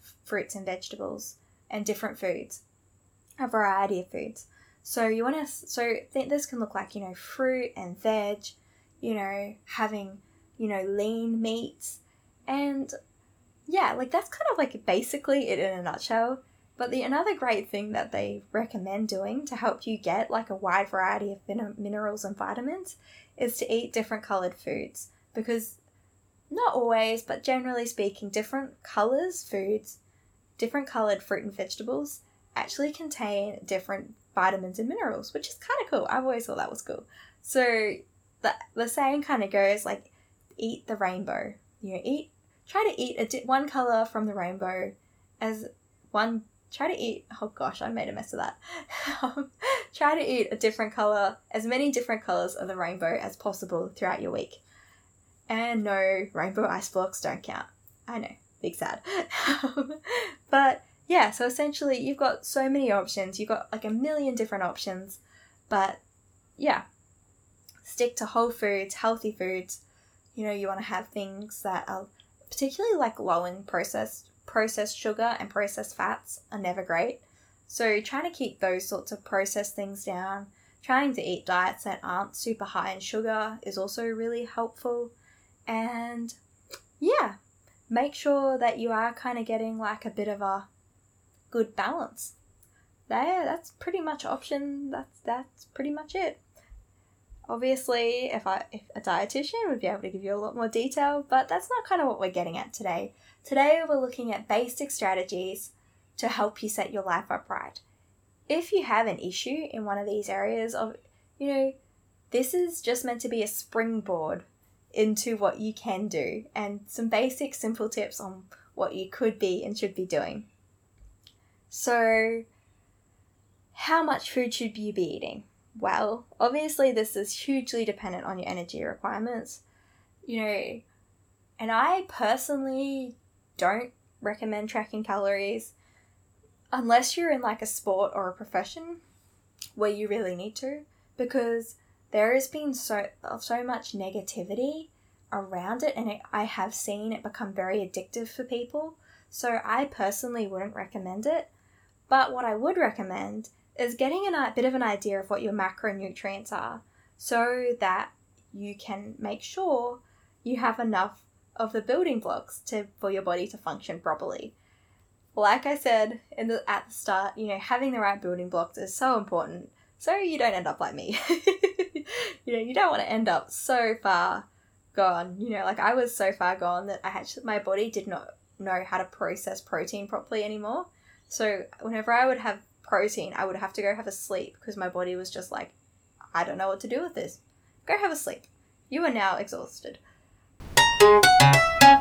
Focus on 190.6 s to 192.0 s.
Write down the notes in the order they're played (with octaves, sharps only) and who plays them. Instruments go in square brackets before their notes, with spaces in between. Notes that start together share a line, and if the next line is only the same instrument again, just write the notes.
[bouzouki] A#5
G#3
F#5
C#3
E5
C#4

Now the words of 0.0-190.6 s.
fruits and vegetables and different foods a variety of foods. So you want to so think this can look like you know fruit and veg you know having you know lean meats. And yeah, like that's kind of like basically it in a nutshell. But the another great thing that they recommend doing to help you get like a wide variety of min- minerals and vitamins is to eat different colored foods. Because not always, but generally speaking, different colors foods, different colored fruit and vegetables actually contain different vitamins and minerals, which is kind of cool. I've always thought that was cool. So the the saying kind of goes like, eat the rainbow. You know, eat try to eat a di- one color from the rainbow as one try to eat oh gosh i made a mess of that try to eat a different color as many different colors of the rainbow as possible throughout your week and no rainbow ice blocks don't count i know big sad. but yeah, so essentially you've got so many options. You've got like a million different options. But yeah, stick to whole foods, healthy foods. You know, you want to have things that are particularly like low in processed processed sugar and processed fats are never great. So trying to keep those sorts of processed things down, trying to eat diets that aren't super high in sugar is also really helpful. And yeah, make sure that you are kind of getting like a bit of a good balance. There, that's pretty much option. That's that's pretty much it. Obviously, if I if a dietitian would be able to give you a lot more detail, but that's not kind of what we're getting at today. Today we're looking at basic strategies to help you set your life up right. If you have an issue in one of these areas of, you know, this is just meant to be a springboard into what you can do and some basic simple tips on what you could be and should be doing. So, how much food should you be eating? Well, obviously, this is hugely dependent on your energy requirements. You know, and I personally don't recommend tracking calories unless you're in like a sport or a profession where you really need to, because there has been so so much negativity around it, and it, I have seen it become very addictive for people. So I personally wouldn't recommend it. But what I would recommend is getting a bit of an idea of what your macronutrients are so that you can make sure you have enough of the building blocks to for your body to function properly. Like I said in the, at the start, you know, having the right building blocks is so important so you don't end up like me. you know, you don't want to end up so far gone. You know, like I was so far gone that I actually my body did not know how to process protein properly anymore. So whenever I would have protein, I would have to go have a sleep because my body was just like, I don't know what to do with this. Go have a sleep. You are now exhausted.